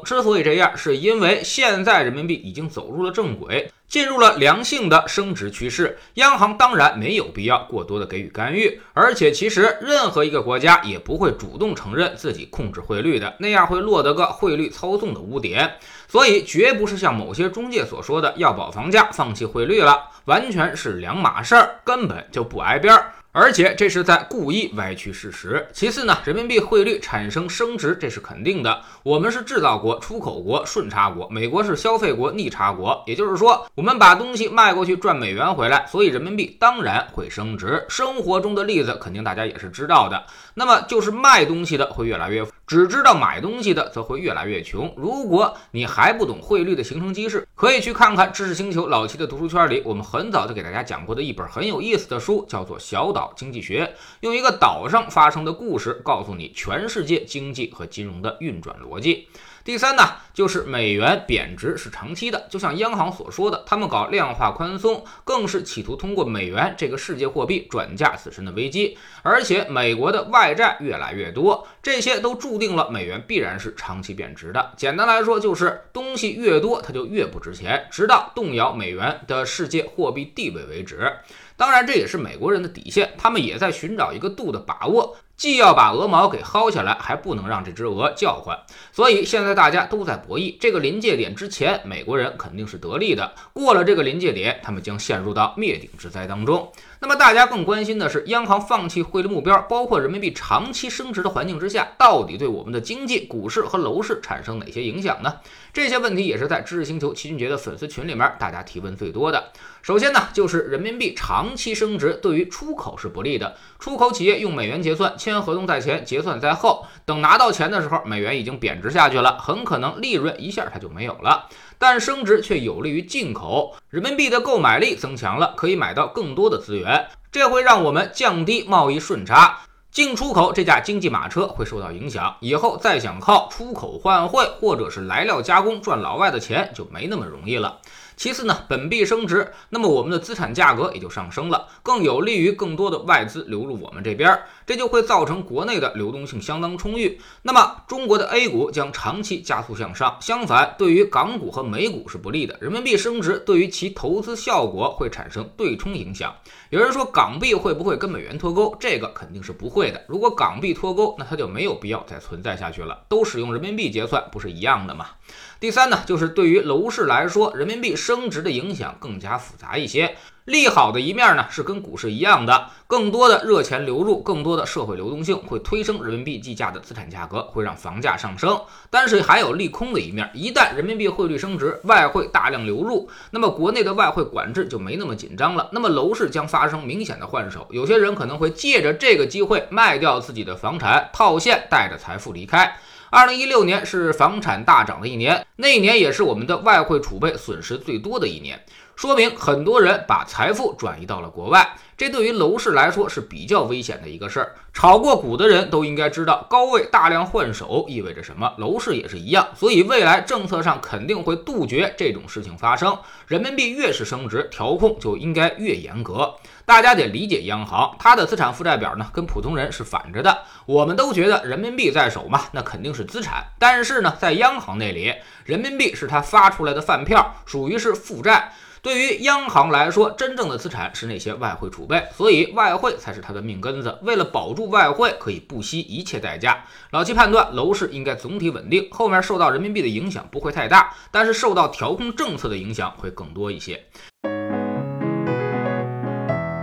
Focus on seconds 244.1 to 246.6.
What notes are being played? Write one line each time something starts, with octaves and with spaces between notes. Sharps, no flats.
G#2 C#5
G#3 B3
C#3
E3 G#3 C#4
B2 B4
G#4
G#3 B3 G#4
C#5
B2
G#3 C#4
E2 E5